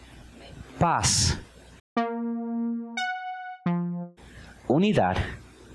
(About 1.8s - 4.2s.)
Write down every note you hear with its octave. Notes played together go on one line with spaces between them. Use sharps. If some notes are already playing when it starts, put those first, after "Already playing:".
A#3
F#5
F3